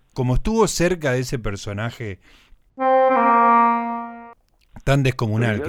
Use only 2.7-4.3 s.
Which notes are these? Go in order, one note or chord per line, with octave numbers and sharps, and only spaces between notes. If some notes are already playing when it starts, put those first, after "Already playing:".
C4
C4
A#3